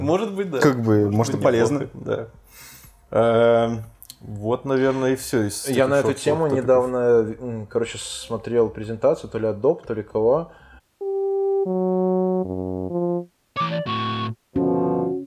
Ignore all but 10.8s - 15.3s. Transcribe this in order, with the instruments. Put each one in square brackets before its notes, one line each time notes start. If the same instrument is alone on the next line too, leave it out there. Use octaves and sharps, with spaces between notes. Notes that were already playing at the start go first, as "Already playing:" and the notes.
[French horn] G4
F#3
F#2
F3
[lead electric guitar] E3 C#5 [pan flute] D6
[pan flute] D5
[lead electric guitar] A2 F#4 [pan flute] C#6
[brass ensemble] G1 B2 F3 [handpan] C#4 [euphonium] F#4